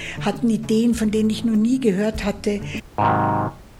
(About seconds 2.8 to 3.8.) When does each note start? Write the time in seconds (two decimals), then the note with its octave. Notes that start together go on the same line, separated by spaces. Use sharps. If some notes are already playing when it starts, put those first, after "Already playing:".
2.98 G#2
3.01 C3
3.04 D#3
3.07 F#3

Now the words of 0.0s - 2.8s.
hatten Ideen, von denen ich noch nie gehört hatte.